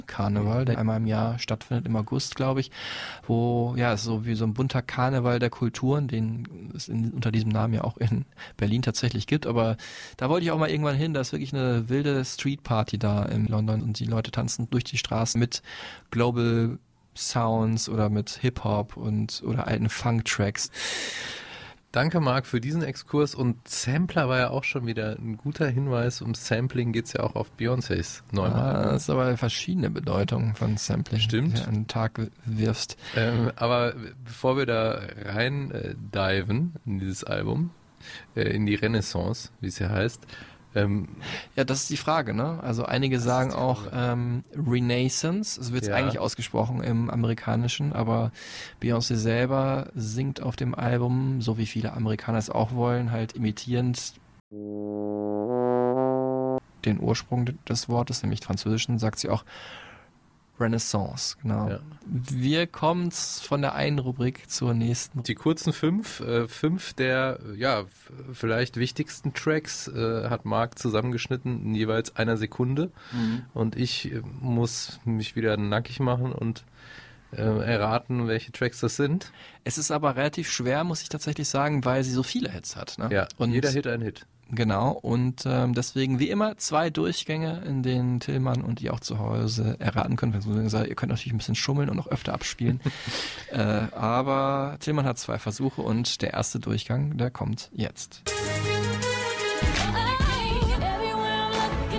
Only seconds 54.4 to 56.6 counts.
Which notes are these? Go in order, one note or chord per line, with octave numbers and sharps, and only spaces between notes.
G#2
B2
C3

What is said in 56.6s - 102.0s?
den Ursprung des Wortes, nämlich Französischen, sagt sie auch Renaissance, genau. Ja. Wir kommen von der einen Rubrik zur nächsten. die kurzen fünf, äh, fünf der ja vielleicht wichtigsten Tracks äh, hat Marc zusammengeschnitten in jeweils einer Sekunde und ich äh, muss mich wieder nackig machen und äh, erraten, welche Tracks das sind. Es ist aber relativ schwer, muss ich tatsächlich sagen, weil sie so viele Hits hat. Ne? Ja, und jeder Hit ein Hit. Genau, und ähm, deswegen wie immer zwei Durchgänge, in denen Tillmann und ihr auch zu Hause erraten könnt. Beziehungsweise Ihr könnt natürlich ein bisschen schummeln und noch öfter abspielen. äh, aber Tillmann hat zwei Versuche und der erste Durchgang, der kommt jetzt.